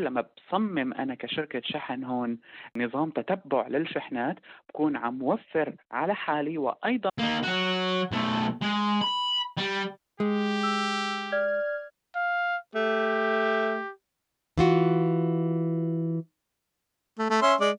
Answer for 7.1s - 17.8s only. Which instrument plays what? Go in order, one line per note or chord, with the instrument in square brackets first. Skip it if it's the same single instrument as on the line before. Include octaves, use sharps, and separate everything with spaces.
[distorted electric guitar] A#3 D#4
F#3 F#4
B1 A3
G#3
B5
G3
[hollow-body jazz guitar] G#3 [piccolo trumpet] G4
[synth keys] E6
D5 F6 G#6
[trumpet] F5
[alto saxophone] A3 [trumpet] G4
[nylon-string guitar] E3 F4 F#4
[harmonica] A3
A3
C#4 E5 C6
G#3 D5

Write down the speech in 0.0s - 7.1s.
لما بصمم أنا كشركة شحن هون نظام تتبع للشحنات بكون عم موفر على حالي وأيضا